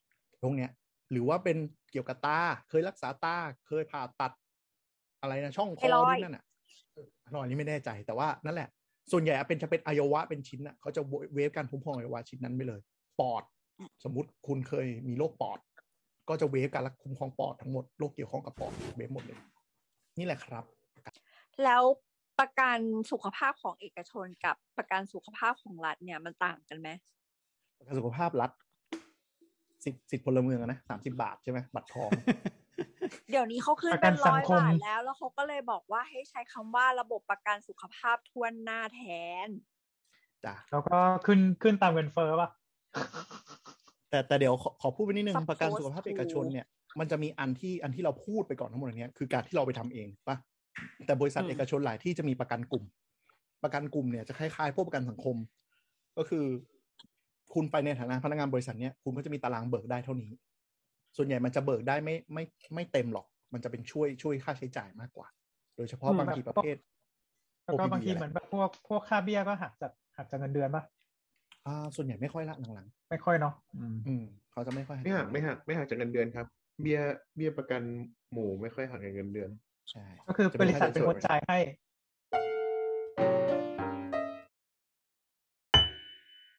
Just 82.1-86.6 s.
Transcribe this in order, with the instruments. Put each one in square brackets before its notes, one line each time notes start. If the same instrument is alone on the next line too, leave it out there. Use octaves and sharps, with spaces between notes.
[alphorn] A4 [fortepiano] F5 F#5
[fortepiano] A2 C3 F#3 [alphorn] C#5
[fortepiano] D4 F4
[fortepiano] G2 A#4 [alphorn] C#4
[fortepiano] D#5 E5
[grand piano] F#7